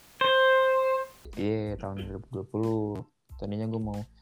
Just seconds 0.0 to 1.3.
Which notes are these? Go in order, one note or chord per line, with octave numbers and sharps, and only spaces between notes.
C5